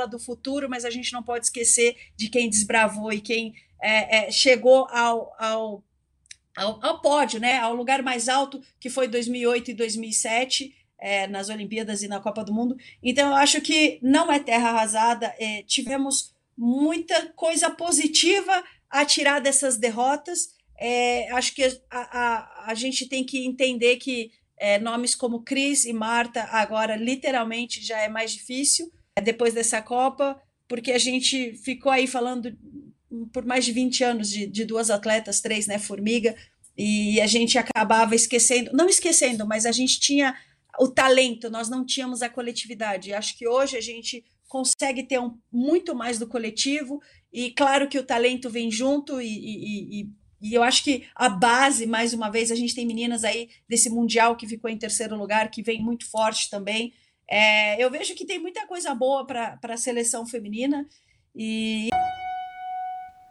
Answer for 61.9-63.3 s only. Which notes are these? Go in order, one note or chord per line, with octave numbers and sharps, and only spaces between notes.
F#5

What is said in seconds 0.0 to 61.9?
do futuro, mas a gente não pode esquecer de quem desbravou e quem é, é chegou ao, ao, ao, ao, pódio, né, ao lugar mais alto, que foi 2008 e 2007, é, nas Olimpíadas e na Copa do Mundo. Então, eu acho que não é terra arrasada, é, tivemos muita coisa positiva a tirar dessas derrotas é, acho que a, a, a gente tem que entender que é, nomes como Cris e Marta agora literalmente já é mais difícil é, depois dessa Copa, porque a gente ficou aí falando por mais de 20 anos de, de duas atletas, três, né, Formiga, e a gente acabava esquecendo, não esquecendo, mas a gente tinha o talento, nós não tínhamos a coletividade. Acho que hoje a gente consegue ter um, muito mais do coletivo, e claro que o talento vem junto, e, e, e e eu acho que a base, mais uma vez, a gente tem meninas aí desse Mundial que ficou em terceiro lugar, que vem muito forte também. É, eu vejo que tem muita coisa boa para a seleção feminina e